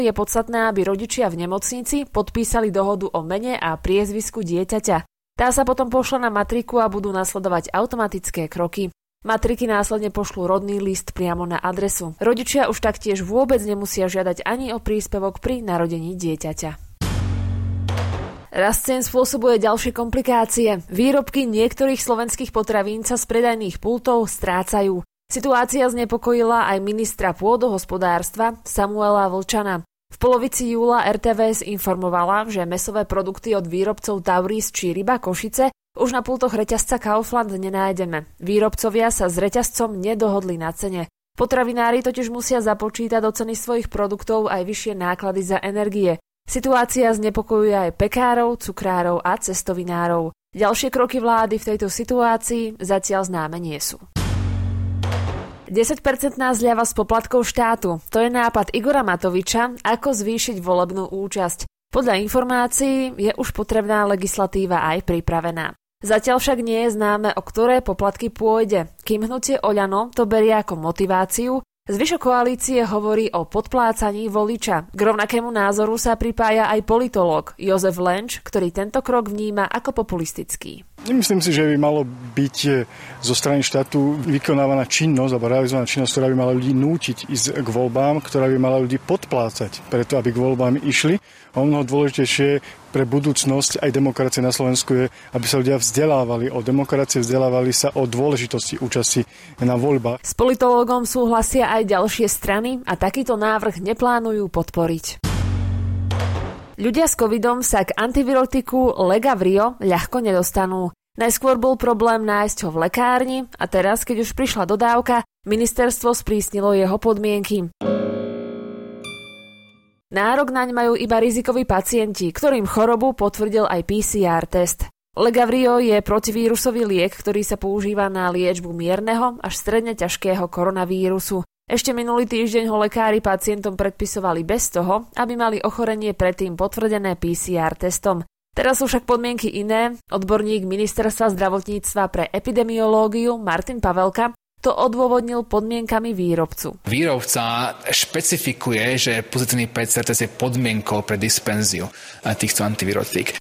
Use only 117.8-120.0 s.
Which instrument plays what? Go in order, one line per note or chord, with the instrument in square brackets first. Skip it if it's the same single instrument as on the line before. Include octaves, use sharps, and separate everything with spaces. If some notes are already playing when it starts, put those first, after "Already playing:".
[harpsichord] A#1 [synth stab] G#2 C#5
[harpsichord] D6